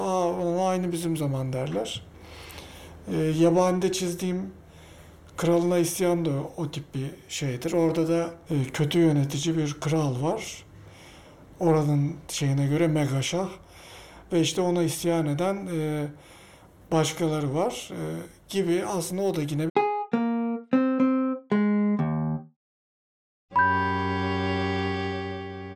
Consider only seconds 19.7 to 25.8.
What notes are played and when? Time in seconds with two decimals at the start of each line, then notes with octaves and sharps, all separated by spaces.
19.77 G#4
20.13 A#3
20.73 C4
21.00 C4
21.52 G#3
21.99 D#2
23.56 F#2 G4 C#5 B5 G6